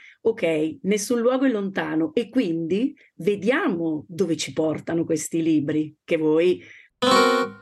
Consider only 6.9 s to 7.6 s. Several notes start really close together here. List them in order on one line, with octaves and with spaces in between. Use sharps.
B3 C4 F#4 A#4